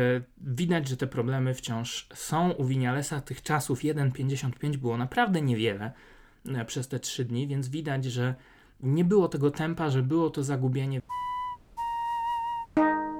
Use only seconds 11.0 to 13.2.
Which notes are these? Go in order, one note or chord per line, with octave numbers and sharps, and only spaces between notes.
B5
A#5
D#4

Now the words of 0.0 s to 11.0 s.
e, widać, że te problemy wciąż są u Winialesa. Tych czasów 1.55 było naprawdę niewiele e, przez te 3 dni, więc widać, że nie było tego tempa, że było to zagubienie,